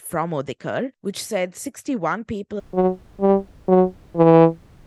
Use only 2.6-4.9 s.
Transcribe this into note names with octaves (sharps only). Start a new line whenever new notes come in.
F#3
G3
F#3
E3